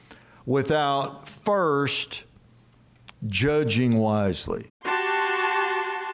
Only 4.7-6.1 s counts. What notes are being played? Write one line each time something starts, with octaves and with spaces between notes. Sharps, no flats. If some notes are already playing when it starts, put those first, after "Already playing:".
F#4 G4 A5 C6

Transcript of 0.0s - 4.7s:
without first judging wisely.